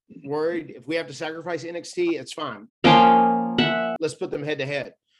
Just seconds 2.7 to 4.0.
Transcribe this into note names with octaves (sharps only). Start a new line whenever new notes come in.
F3 A#3 C#4 F5 G5
E5 F#5